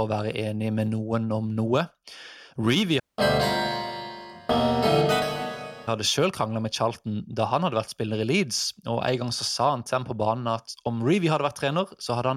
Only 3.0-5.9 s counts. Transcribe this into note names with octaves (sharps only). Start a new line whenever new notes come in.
D2 B2 G3 C5 B5
F4 C#5 A#5 B5
D#2 B2 A#3
A#2 D3 E3 G3 A4
D#5 F#5 A5 B5 C#6
C#5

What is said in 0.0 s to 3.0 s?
å være enig med noen om noe. Reevy